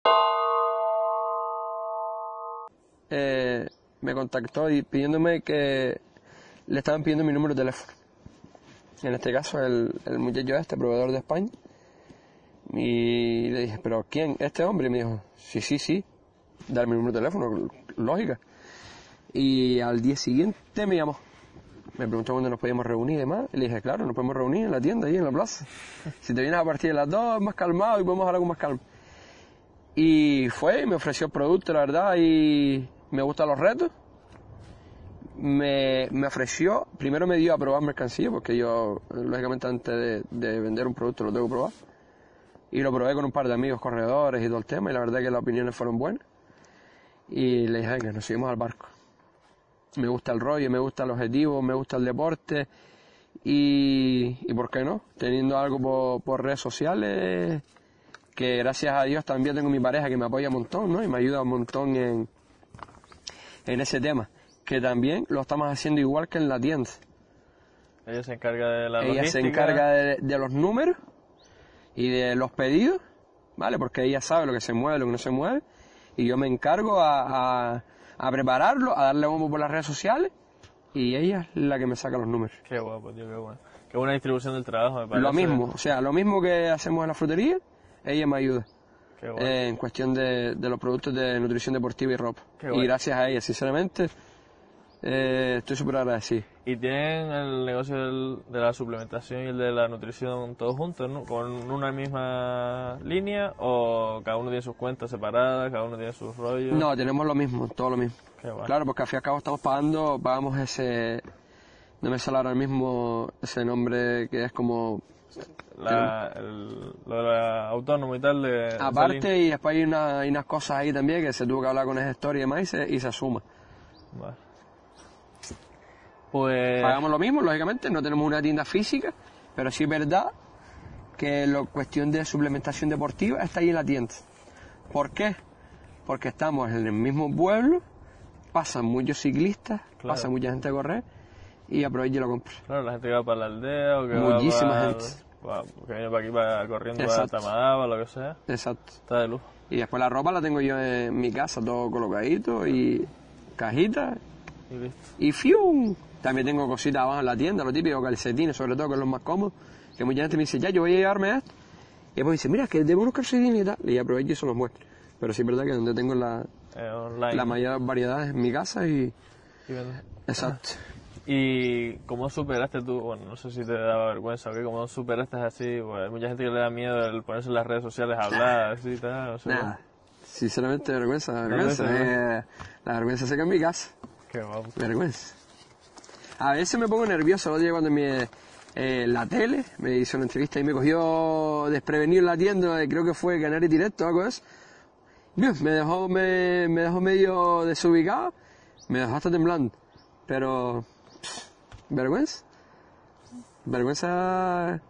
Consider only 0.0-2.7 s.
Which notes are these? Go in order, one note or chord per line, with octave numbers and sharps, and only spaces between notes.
A#4 E5 A5 C6 C#6 D#6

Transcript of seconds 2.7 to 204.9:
eh, me contactó y pidiéndome que le estaban pidiendo mi número de teléfono. En este caso, el, el muchacho este, proveedor de España. Y le dije, ¿pero quién? ¿Este hombre? Y me dijo, sí, sí, sí, darme mi número de teléfono, lógica. Y al día siguiente me llamó. Me preguntó cuándo nos podíamos reunir y demás. Y le dije, claro, nos podemos reunir en la tienda, ahí en la plaza. Si te vienes a partir de las dos, más calmado y podemos hablar con más calma. Y fue, me ofreció el producto, la verdad, y me gustan los retos. Me, me ofreció, primero me dio a probar mercancía, porque yo, lógicamente, antes de, de vender un producto lo tengo que probar. Y lo probé con un par de amigos corredores y todo el tema, y la verdad que las opiniones fueron buenas. Y le dije, venga, nos subimos al barco. Me gusta el rollo, me gusta el objetivo, me gusta el deporte. Y, y ¿por qué no? Teniendo algo por, por redes sociales, que gracias a Dios también tengo mi pareja que me apoya un montón, ¿no? Y me ayuda un montón en, en ese tema. Que también lo estamos haciendo igual que en la tienda. Ella se encarga de la ella se encarga de, de los números y de los pedidos, ¿vale? Porque ella sabe lo que se mueve, lo que no se mueve. Y yo me encargo a, a, a prepararlo, a darle bombo por las redes sociales. Y ella es la que me saca los números. Qué guapo, tío, qué bueno. Qué buena distribución del trabajo, me parece. Lo mismo, o sea, lo mismo que hacemos en la frutería, ella me ayuda. Qué bueno. eh, en cuestión de, de los productos de nutrición deportiva y ropa. Qué y gracias a ella, sinceramente, eh, estoy súper agradecido. ¿Y tienen el negocio del- de la suplementación y el de la nutrición todos juntos, ¿no? ¿Con una misma línea o cada uno tiene sus cuentas separadas, cada uno tiene sus rollos? No, tenemos lo mismo, todo lo mismo. Claro, porque al fin y al cabo estamos pagando, pagamos ese, no me sale ahora mismo ese nombre que es como, La, el, lo de la autónomo y tal de... aparte y después hay, una- hay unas cosas ahí también que se tuvo que hablar con ese gestor y demás y se, y se suma. Vale. Pues... Pagamos lo mismo, lógicamente, no tenemos una tienda física, pero sí es verdad que la cuestión de suplementación deportiva está ahí en la tienda. ¿Por qué? Porque estamos en el mismo pueblo, pasan muchos ciclistas, Claro. pasa mucha gente a correr y aprovecha y lo compra. Claro, la gente que va para la aldea o que Muchísima va para, gente. que viene para aquí para corriendo Exacto. a Tamadaba, lo que sea. Exacto. Está de lujo. Y después la ropa la tengo yo en mi casa, todo colocadito y cajita Y listo. y fium. También tengo cositas abajo en la tienda, lo típico, calcetines, sobre todo que es lo más cómodo. Que mucha gente me dice, ya, yo voy a llevarme esto. Y después dice, mira, que debo unos calcetines y tal. Y aprovecho y se los muestro. Pero sí es verdad que donde tengo la, Eh, la mayor variedad es en mi casa y... Y. Exacto. ¿Y cómo superaste tú? Bueno, no sé si te daba vergüenza o qué, ¿cómo superaste así? Pues hay mucha gente que le da miedo el ponerse en las redes sociales a hablar, así y tal, no sé. Nada. Sinceramente, vergüenza, vergüenza. Vergüenza, eh, la vergüenza se queda en mi casa. Qué guapo. Vergüenza. A veces me pongo nervioso. Otro día cuando me, eh, la tele me hizo una entrevista y me cogió desprevenido en la tienda, eh, creo que fue Canary Directo o algo. Bien, me dejó, me, me dejó medio desubicado, me dejó hasta temblando. Pero, pff, vergüenza. Vergüenza